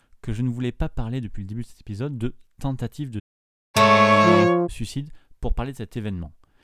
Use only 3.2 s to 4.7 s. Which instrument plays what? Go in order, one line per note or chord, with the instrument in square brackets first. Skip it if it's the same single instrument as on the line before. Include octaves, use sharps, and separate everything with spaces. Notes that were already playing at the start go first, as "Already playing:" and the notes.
[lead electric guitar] G#2 [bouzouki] A3 [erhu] C#5
[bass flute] F3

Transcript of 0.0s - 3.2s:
que je ne voulais pas parler depuis le début de cet épisode de tentative de